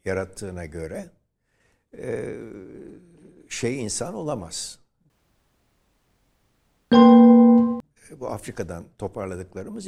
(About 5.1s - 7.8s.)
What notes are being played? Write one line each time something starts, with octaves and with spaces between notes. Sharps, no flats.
A#3 B4 G5 C6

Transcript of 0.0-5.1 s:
yarattığına göre e, şey insan olamaz.